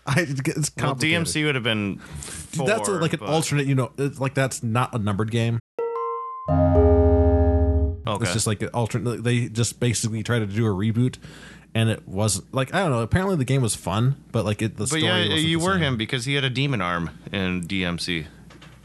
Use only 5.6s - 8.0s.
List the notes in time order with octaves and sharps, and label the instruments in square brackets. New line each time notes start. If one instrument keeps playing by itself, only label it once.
[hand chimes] A#4
C6
[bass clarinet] F2 [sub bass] D#3 [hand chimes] D#5 F5
[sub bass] D2 [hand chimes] G#4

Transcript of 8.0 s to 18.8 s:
Okay. It's just like an alternate. They just basically tried to do a reboot, and it wasn't like I don't know. Apparently, the game was fun, but like it, the But story. yeah, you were same. him because he had a demon arm in DMC.